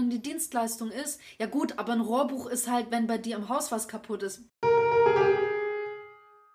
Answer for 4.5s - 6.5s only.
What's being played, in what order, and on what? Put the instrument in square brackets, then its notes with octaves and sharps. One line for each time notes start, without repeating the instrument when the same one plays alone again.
[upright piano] A#4
A#4
A#4
G#4
G4
G#4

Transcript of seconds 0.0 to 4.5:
eine Dienstleistung ist. Ja gut, aber ein Rohrbuch ist halt, wenn bei dir im Haus was kaputt ist.